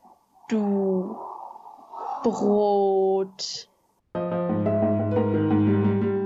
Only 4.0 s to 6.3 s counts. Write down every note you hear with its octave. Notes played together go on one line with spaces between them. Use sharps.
F3 D#5
F3
G#2
G#3 E5
G#2
G#2
B4
G#2 A#4
D#3
G#2
G3
G3
G3